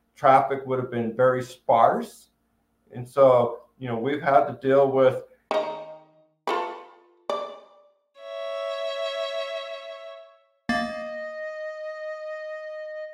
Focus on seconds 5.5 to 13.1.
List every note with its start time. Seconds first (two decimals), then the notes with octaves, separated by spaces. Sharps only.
5.51 D#3 D#4
6.47 F4 A4 B4
7.30 D5
8.21 C#5 E5
10.69 A#3 D#5 A6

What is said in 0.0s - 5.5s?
traffic would have been very sparse. And so you know we've had to deal with